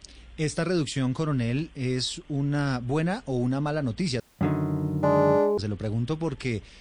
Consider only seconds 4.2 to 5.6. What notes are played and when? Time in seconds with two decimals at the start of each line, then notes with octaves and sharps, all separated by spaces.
4.41 F#2 D3 D#3
5.03 G#3 D4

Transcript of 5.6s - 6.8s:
Se lo pregunto porque